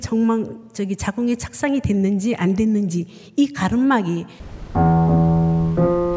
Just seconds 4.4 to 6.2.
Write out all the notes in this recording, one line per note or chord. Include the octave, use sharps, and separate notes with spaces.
E2
E2
F3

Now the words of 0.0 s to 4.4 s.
정말 저기 자궁에 착상이 됐는지 안 됐는지 이 가름막이